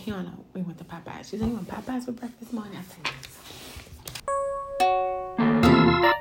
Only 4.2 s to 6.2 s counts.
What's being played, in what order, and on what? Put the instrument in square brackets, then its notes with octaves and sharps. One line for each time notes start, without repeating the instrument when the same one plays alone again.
[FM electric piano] C#5
[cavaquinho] F#4
[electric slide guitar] D#3 A3 A#3
[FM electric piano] E2 C3 [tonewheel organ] F4 E6 [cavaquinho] F5 A5 B5
[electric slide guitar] D5 [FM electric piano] A#5